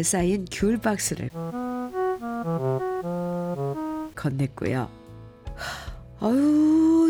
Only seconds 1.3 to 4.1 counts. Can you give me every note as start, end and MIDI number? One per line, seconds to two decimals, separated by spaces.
1.31 1.51 52
1.52 1.86 59
1.92 2.12 66
2.19 2.39 58
2.44 2.55 52
2.58 2.75 48
2.79 2.99 66
3.03 3.52 53
3.56 3.70 49
3.75 4.05 63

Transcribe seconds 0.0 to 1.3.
쌓인 귤 박스를